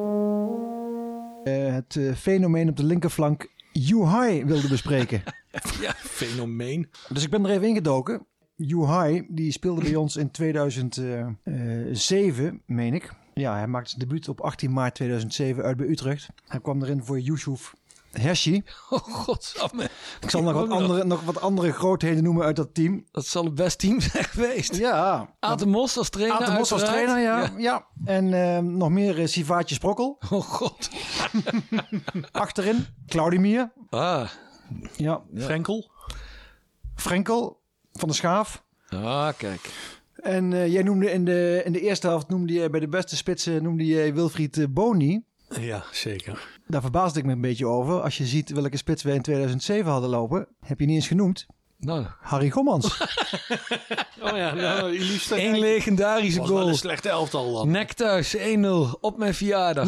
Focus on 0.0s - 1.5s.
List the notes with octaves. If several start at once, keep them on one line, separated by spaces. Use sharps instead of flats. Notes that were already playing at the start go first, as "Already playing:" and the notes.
Already playing: G#3
A#3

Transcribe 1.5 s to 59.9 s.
eh, het eh, fenomeen op de linkerflank Juhai wilden bespreken. Fenomeen. dus ik ben er even ingedoken. Juhai, die speelde bij ons in 2007, meen ik. Ja, hij maakte zijn debuut op 18 maart 2007 uit bij Utrecht. Hij kwam erin voor Yusuf Hershey. Oh godsamme. Ik zal nog wat, andere, nog wat andere grootheden noemen uit dat team. Dat zal het best team zijn geweest. Ja. Aad de Mos als trainer Aad de Mos als trainer, ja. ja. En eh, nog meer uh, Sivaatje Sprokkel. Oh god. Achterin Claudimir. Ah. Ja. Frenkel. Frenkel van de Schaaf. Ah, kijk. En uh, jij noemde in de, in de eerste helft, noemde je bij de beste spitsen, noemde je Wilfried uh, Boni. Ja, zeker. Daar verbaasde ik me een beetje over. Als je ziet welke spits we in 2007 hadden lopen, heb je niet eens genoemd. Nou. Harry Gommans. oh ja, nou, Eén legendarische was goal. een slechte elftal dan. Nek thuis, 1-0 op mijn verjaardag,